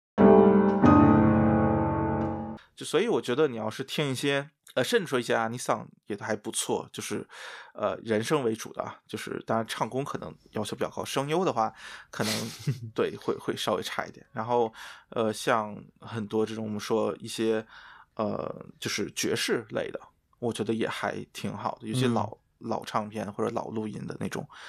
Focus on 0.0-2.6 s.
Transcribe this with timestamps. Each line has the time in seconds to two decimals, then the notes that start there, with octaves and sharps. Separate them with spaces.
0.18 C2 G#2 G3 A3
0.82 F#1 D2 A2 D4 D#6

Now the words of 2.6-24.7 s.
就所以我觉得你要是听一些呃，甚至说一些阿尼桑也都还不错，就是呃人声为主的啊，就是当然唱功可能要求比较高，声优的话可能对会会稍微差一点。然后呃像很多这种我们说一些呃就是爵士类的，我觉得也还挺好的，尤其老老唱片或者老录音的那种